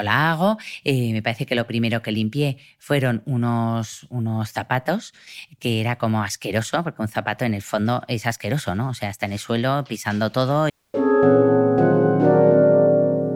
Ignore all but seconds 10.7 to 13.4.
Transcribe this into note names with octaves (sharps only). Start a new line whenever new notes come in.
C4 C#4 G#4 A4 C#5
A#2 E3 C4 C#4 F#5
D#3 F#3 G#3 F4 C5 F#5
D4 F#4 A#4 D5
G#3 C4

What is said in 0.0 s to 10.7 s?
la hago, eh, me parece que lo primero que limpié fueron unos, unos zapatos, que era como asqueroso, porque un zapato en el fondo es asqueroso, ¿no? O sea, está en el suelo pisando todo